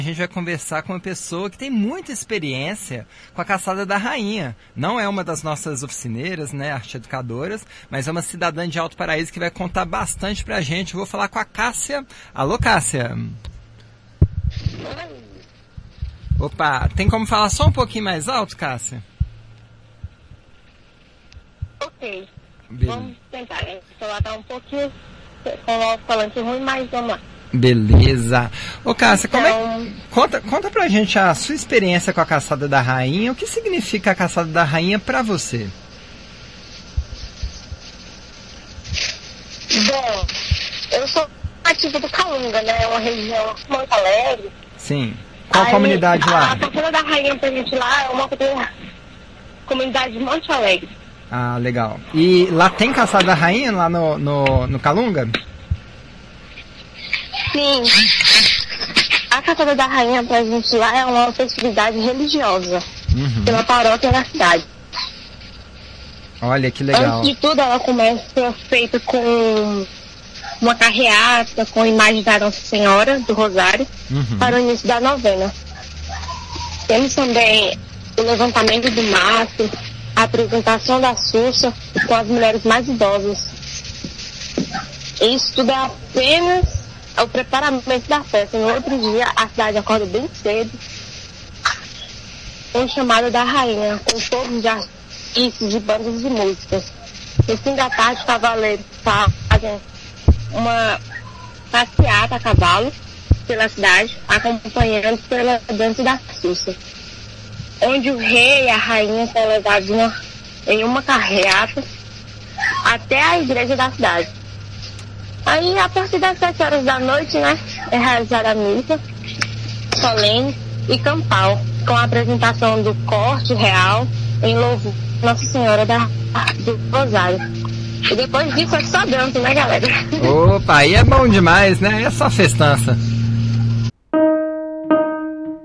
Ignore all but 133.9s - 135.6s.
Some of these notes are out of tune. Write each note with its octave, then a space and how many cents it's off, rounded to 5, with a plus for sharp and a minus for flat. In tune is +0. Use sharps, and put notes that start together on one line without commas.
D#4 +15
D#4 +5